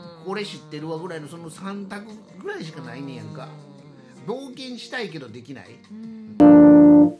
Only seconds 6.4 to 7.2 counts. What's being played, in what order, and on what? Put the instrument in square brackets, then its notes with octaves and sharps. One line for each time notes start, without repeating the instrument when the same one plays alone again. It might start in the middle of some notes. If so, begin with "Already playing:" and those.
Already playing: [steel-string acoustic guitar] G2 D3 F3 A#3 D4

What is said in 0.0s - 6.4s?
これ知ってるわぐらいのその3択ぐらいしかないねんやんか。冒険したいけどできない